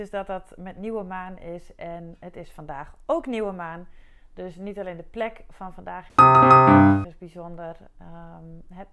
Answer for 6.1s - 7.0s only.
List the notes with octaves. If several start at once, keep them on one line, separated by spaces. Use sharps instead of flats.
C3 D#6
D#6
C3
D#6
G2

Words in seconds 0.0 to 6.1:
is dat dat met nieuwe maan is. En het is vandaag ook nieuwe maan. Dus niet alleen de plek van vandaag